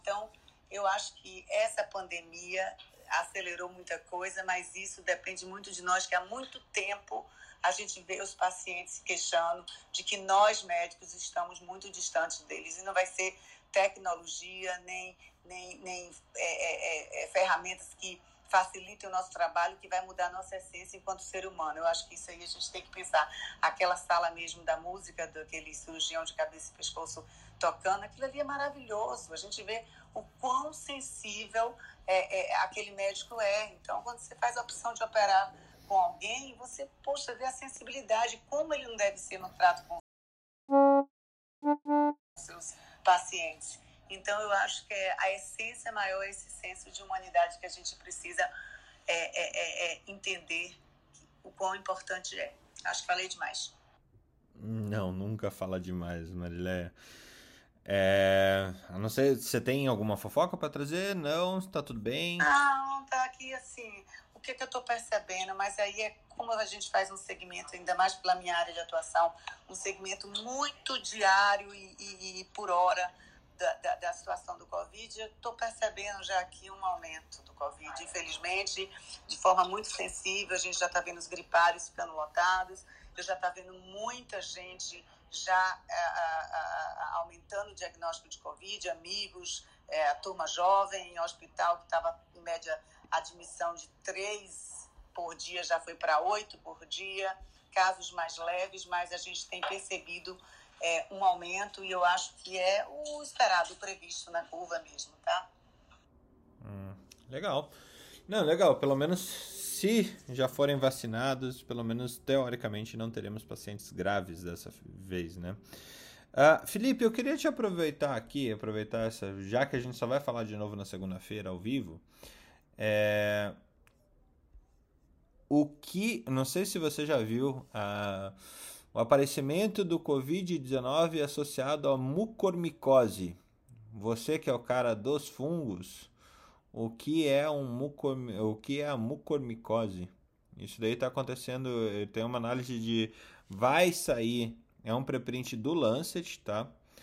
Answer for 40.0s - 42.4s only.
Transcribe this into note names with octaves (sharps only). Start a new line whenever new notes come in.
C#4
D4
D4